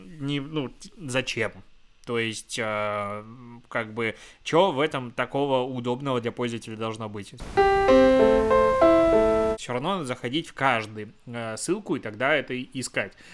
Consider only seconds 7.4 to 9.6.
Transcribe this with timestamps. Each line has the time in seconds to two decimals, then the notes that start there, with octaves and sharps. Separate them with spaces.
7.57 G4
7.88 C4
8.19 A3
8.51 C5
8.81 E4
9.13 A3